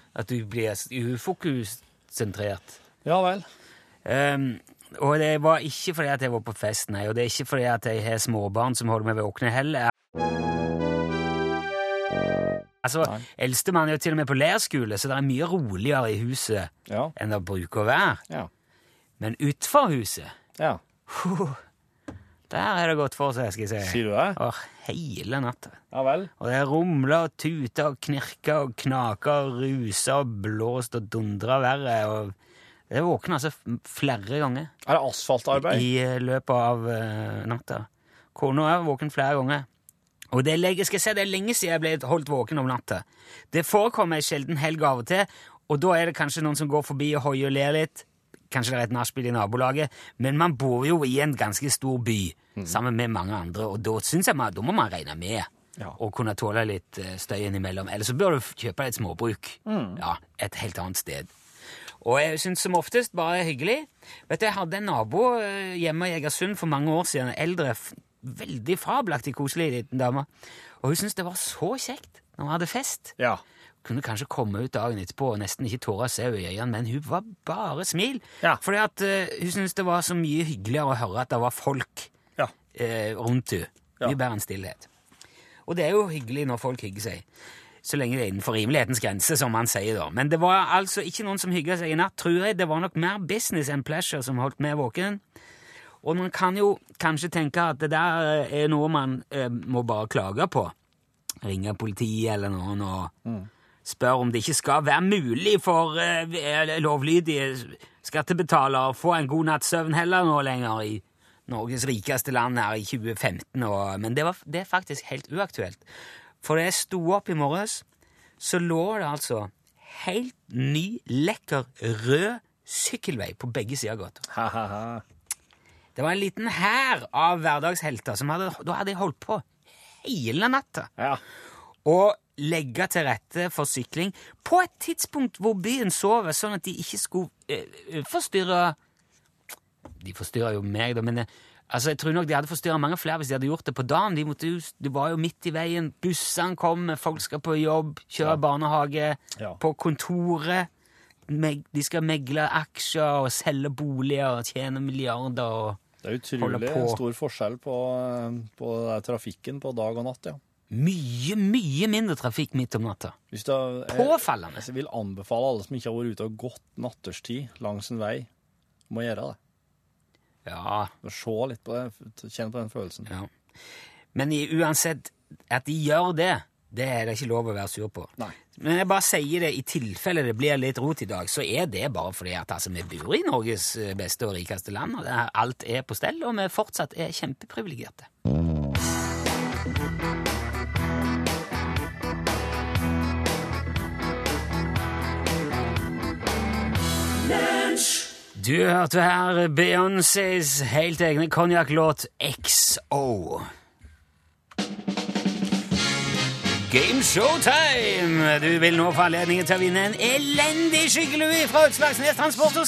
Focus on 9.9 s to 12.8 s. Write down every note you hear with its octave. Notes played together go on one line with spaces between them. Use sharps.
E2 A#2 B4 G#5
D4 B4
E4 G4 G5
D5
F#1 D#5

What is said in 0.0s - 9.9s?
at du blir ufokussentrert. Ja vel. Um, og det var ikke fordi at jeg var på fest, nei, og det er ikke fordi at jeg har småbarn som holder meg våkne heller.